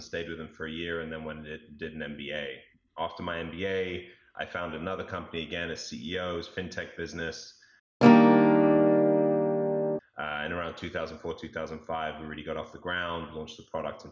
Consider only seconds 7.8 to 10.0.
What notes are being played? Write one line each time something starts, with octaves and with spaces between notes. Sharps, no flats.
D#3 G3 A#3 D4